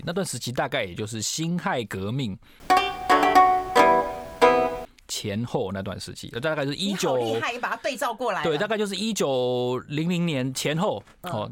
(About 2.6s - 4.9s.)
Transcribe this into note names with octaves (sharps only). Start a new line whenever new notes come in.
F#4
G4
D3 F#3 A3 F#4
G4
F#4
E3 G3 B3
C3 E3 B3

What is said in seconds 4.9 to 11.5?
前后那段时期，大概是一九，厉害，把它对照过来。对，大概就是一九零零年前后哦。